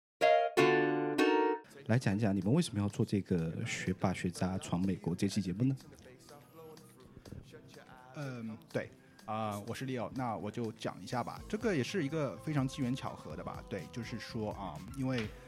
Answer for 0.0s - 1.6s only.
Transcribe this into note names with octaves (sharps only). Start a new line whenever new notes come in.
A#4 C#5 D#5 F5
D3 B3 F4 F#4 A4
D#4 F#4 A4 A#4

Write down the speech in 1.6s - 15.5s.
来讲一讲你们为什么要做这个学霸学渣闯美国这期节目呢？嗯，对，啊、我是 Leo，那我就讲一下吧。这个也是一个非常机缘巧合的吧？对，就是说啊、因为